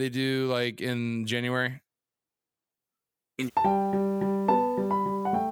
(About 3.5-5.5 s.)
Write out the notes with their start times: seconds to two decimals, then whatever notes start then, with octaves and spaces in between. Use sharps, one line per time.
3.57 A5
3.64 G3 G5
3.93 G3
4.21 G3
4.48 B3 A5
4.77 G3
4.91 B5
5.06 G3
5.25 F#5
5.33 A3 G5